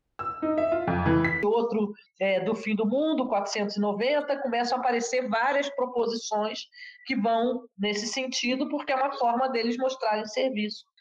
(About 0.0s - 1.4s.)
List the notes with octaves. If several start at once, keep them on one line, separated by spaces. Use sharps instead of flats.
E6
D#4
E5
F4
F2
E3
B6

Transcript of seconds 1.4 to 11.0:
outro é, do fim do mundo, 490, começam a aparecer várias proposições que vão nesse sentido, porque é uma forma deles mostrarem serviço